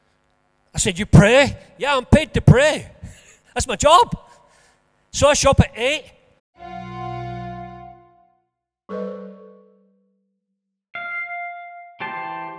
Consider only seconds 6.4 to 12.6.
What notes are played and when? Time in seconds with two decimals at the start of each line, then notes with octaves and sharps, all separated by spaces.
6.59 B1 F4 F#5
8.89 G3 A4 B4 C5 D#5
10.95 F5
12.00 E3 G4 C5 A5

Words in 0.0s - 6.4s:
I said, You pray? Yeah, I'm paid to pray. That's my job. So I shop at 8